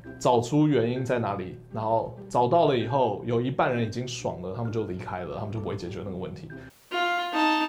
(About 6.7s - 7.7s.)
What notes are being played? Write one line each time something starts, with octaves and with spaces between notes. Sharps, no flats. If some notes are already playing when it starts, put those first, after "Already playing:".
F4
D#4 A5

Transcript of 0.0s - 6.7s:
找出原因在哪里，然后找到了以后，有一半人已经爽了，他们就离开了，他们就不会解决那个问题，